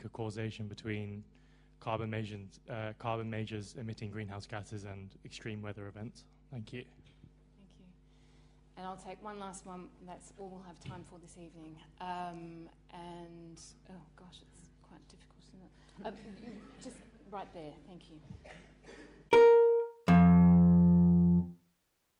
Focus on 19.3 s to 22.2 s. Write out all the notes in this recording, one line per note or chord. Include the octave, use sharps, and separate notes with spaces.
A#4
F2